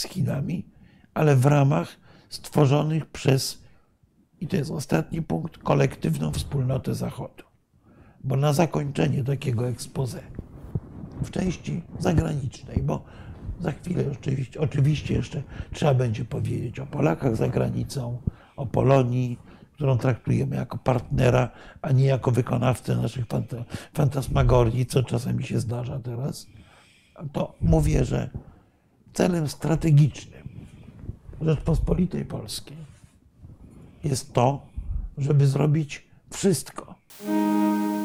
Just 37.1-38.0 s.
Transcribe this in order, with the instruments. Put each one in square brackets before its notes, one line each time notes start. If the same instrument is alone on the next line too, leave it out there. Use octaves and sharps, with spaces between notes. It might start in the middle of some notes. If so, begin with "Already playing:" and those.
[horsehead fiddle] G#3 D#4